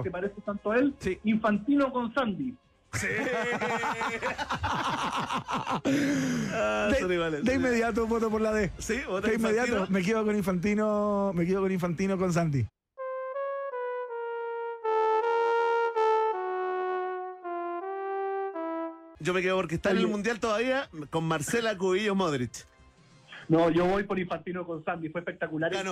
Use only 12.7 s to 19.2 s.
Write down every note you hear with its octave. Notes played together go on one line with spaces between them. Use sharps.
C5
C#5
B4
A#4
A4
A#4
A4
F#4
F4
G4
E4